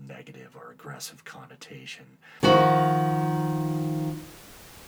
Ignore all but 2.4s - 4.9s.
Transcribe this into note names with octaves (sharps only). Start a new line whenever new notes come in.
D#3 F3 F#4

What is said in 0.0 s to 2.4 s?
negative or aggressive connotation.